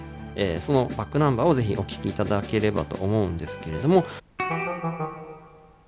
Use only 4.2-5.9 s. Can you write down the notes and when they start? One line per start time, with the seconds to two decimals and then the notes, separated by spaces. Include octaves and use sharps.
4.40 F#4
4.50 E3 G4
4.67 F3
4.83 E3
4.99 D#3